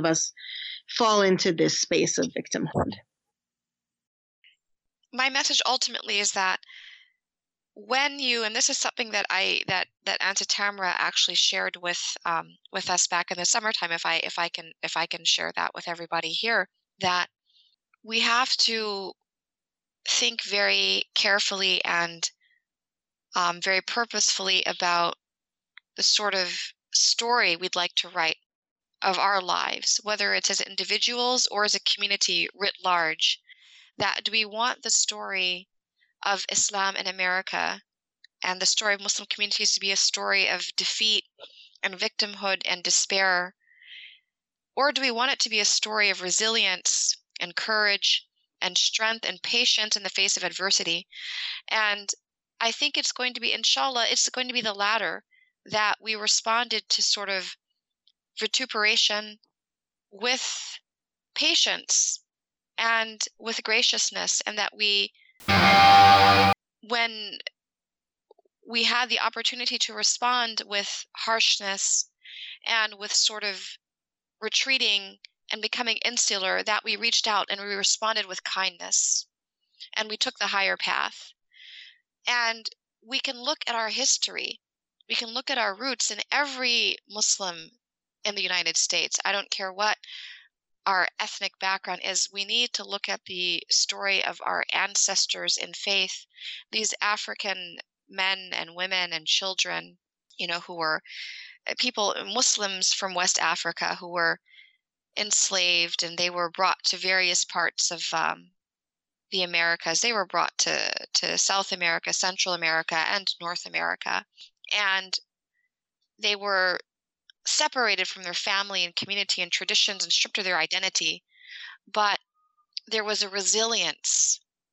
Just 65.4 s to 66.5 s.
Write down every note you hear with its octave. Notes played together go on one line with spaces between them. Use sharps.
G2
F2
G2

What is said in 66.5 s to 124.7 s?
when we had the opportunity to respond with harshness and with sort of retreating and becoming insular, that we reached out and we responded with kindness and we took the higher path. And we can look at our history, we can look at our roots in every Muslim in the United States. I don't care what our ethnic background is, we need to look at the story of our ancestors in faith, these African men and women and children, you know, who were people, Muslims from West Africa who were enslaved and they were brought to various parts of um, the Americas. They were brought to, to South America, Central America, and North America. And they were separated from their family and community and traditions and stripped of their identity. But there was a resilience